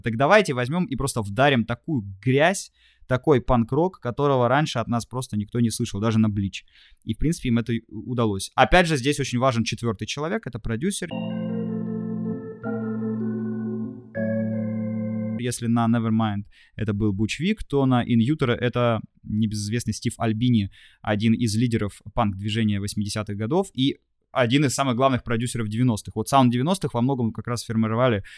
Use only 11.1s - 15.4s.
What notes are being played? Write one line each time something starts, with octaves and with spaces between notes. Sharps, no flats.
A#2 F3 A3 C4 A#5
C5
A#4
A4
A4
A4
A#2 A3 C4 A#4
A4
A4
F#4
F#4
A2 F#3 A3 C#5
C5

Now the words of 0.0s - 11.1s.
Так давайте возьмем и просто вдарим такую грязь, такой панк-рок, которого раньше от нас просто никто не слышал, даже на Блич. И, в принципе, им это удалось. Опять же, здесь очень важен четвертый человек, это продюсер.